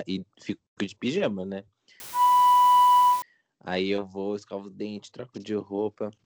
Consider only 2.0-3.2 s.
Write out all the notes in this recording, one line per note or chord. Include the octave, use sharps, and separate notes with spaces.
B5